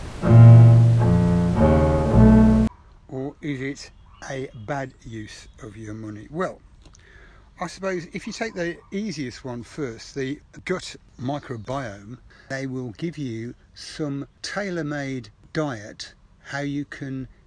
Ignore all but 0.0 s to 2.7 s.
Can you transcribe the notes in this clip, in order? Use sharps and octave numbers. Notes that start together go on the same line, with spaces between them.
E2 A#2
F2
D#2 C#3
B1 A3